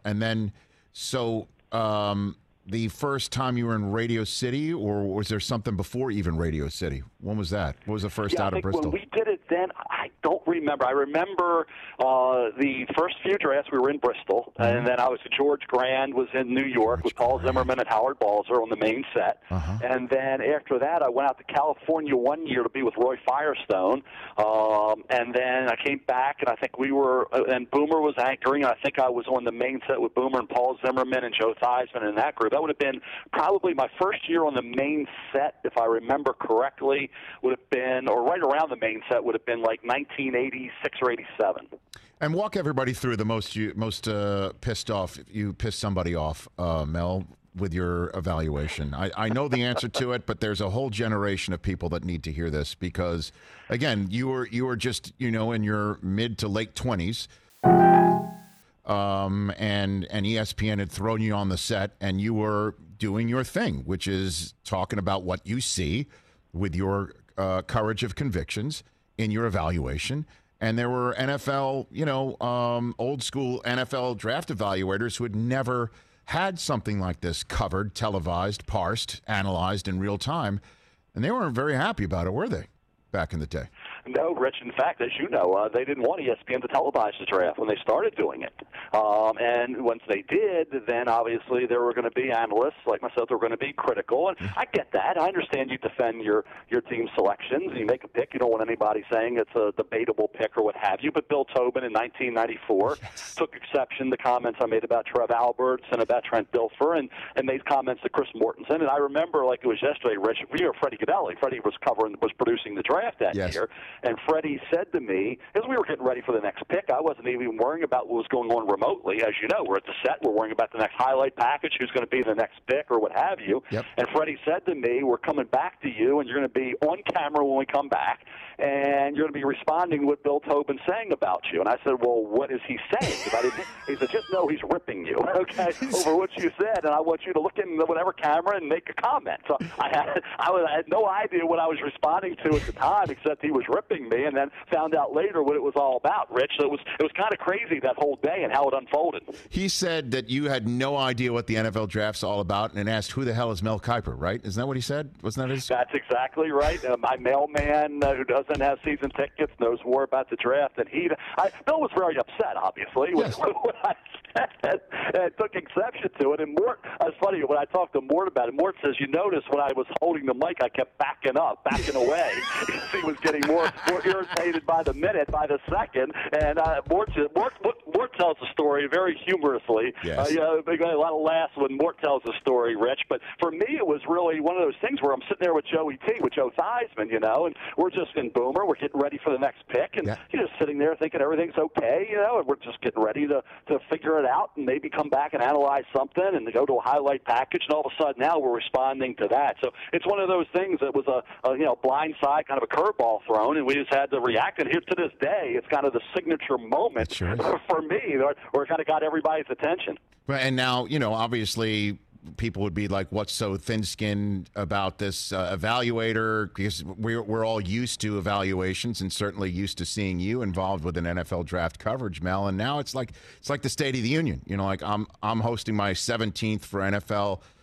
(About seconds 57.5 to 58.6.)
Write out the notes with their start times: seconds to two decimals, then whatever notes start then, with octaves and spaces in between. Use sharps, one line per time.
57.64 C3 F3 G#3 F#5
57.79 G5
57.94 G#5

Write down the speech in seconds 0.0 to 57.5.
And then so um, the first time you were in Radio City, or was there something before even Radio City? When was that? What was the first yeah, out I of think Bristol? When we did it then, I don't remember. I remember uh, the first few drafts we were in Bristol, Mm-hmm. and then I was George Grande was in New York with Paul Zimmerman and Howard Balzer on the main set, Uh-huh. and then after that, I went out to California one year to be with Roy Firestone, um, and then I came back, and I think we were, uh, and Boomer was anchoring, and I think I was on the main set with Boomer and Paul Zimmerman and Joe Theismann and that group. That would have been probably my first year on the main set, if I remember correctly, would have been, or right around the main set, would have been like 1986 or 87. And walk everybody through the most you most uh, pissed off. You pissed somebody off, uh, Mel, with your evaluation. I, I know the answer to it, but there's a whole generation of people that need to hear this because, again, you were you were just you know in your mid to late twenties,